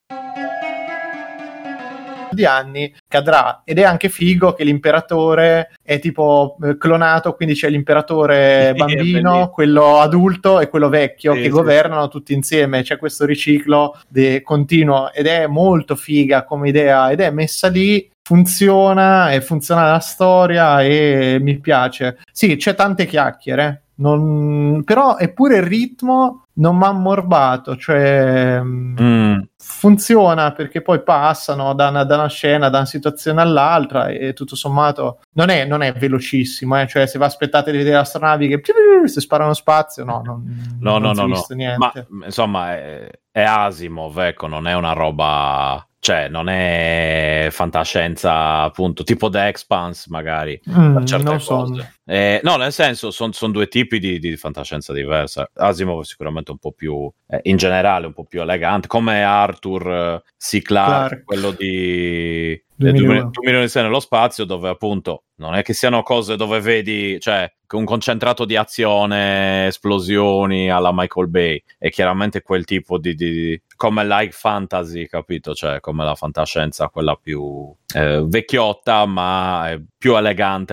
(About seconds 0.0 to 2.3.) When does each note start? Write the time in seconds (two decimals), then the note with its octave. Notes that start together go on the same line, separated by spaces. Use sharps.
0.10 C4 G5
0.29 F#5
0.36 C#4
0.43 E5
0.49 F5
0.61 D#4
0.88 E4
1.13 D4
1.39 D4
1.64 C#4 F#5
1.79 B3
1.90 C4
2.07 C4
2.16 B3